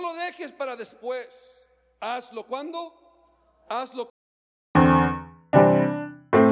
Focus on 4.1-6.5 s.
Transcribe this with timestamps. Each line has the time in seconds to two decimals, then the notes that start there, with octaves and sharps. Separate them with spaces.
4.75 E2 D3 C4
5.53 C3 E3 G3 C4 D4
6.33 A2 A3 C4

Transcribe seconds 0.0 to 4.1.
lo dejes para después. Hazlo cuando. Hazlo